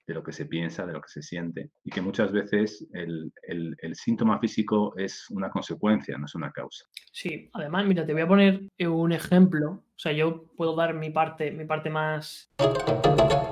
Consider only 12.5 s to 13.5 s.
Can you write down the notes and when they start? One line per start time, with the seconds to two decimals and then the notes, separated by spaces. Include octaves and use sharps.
12.60 C#4 D#4 E4 G#4
12.75 C5 F#5
12.87 A2 D#3
13.04 D3 D#3 F3 A#3 G#4
13.18 C#2 A3 C4 E4 G#4 A5
13.30 A4 C#5 F5 F#5 G#5